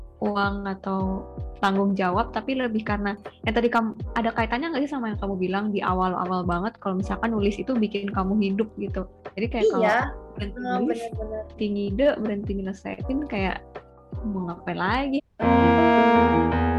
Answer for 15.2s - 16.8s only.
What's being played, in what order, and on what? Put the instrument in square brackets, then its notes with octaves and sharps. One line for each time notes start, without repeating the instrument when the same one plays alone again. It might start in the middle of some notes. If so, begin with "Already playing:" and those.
[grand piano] F2 [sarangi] A#3
[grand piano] E3
E4
A3
E2
E3
E2